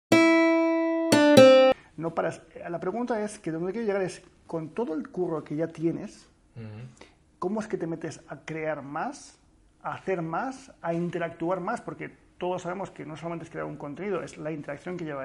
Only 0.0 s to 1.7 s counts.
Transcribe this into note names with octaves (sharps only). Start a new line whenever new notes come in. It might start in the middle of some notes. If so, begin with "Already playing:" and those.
E4
D4
C4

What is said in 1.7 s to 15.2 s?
no paras. La pregunta es que donde quiero llegar es, con todo el curro que ya tienes, ¿cómo es que te metes a crear más, a hacer más, a interactuar más? Porque todos sabemos que no solamente es crear un contenido, es la interacción que lleva